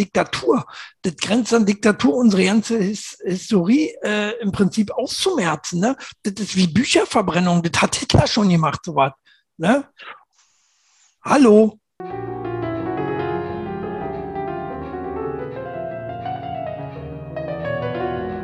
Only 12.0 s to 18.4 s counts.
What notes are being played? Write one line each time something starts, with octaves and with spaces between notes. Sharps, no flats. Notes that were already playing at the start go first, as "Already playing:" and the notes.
Already playing: F3 F#4
A#1 G4
A#2 F#4
A#2 F4
F#1 E4
F#2
F#4
C#3 G#4
G#4
F#2
F4
F3
G#1
F3 G4
F#2 G#4
D2 G4
D3
D3 G4
F4
F3
D#2 C4
C#4
D#2
F#4
D#2 G4
A4
C#3 G#4
A#2 B4
F3 C5
F5
F3 E5
A#2 E5
F#1 F5
C#3 F#5
F#5
F2 F5
E5
C#3
D#5
C#3
D#2
C#3
E3
D#5
E2 D5
B2 C#5
B2 B4
F4
E2 F#4
G#1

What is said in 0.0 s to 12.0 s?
Diktatur. Das grenzt an Diktatur, unsere ganze His Historie äh, im Prinzip auszumerzen. Ne? Das ist wie Bücherverbrennung. Das hat Hitler schon gemacht, sowas. Ne? Hallo,